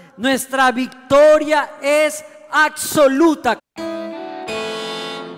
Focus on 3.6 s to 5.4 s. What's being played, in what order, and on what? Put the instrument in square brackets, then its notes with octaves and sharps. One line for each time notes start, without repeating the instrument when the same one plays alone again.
[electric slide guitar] G#3 D#4 D#5 [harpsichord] E4
[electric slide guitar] D4 F#4
[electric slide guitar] F2 E3 F3 [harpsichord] A3 D#6 [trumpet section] C#4 B4